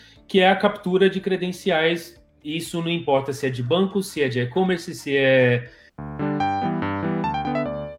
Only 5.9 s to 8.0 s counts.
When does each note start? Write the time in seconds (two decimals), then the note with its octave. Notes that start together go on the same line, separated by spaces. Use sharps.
5.98 D2
6.19 D3 G3 D4
6.40 G2 G5
6.62 E3 G3 B3
6.82 G2
7.03 E3 G3 B3
7.24 D2 A5
7.34 G5
7.45 D3 B3 G5
7.55 E5
7.65 D2 D5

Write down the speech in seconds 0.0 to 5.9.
que é a captura de credenciais. Isso não importa se é de banco, se é de e-commerce, se é,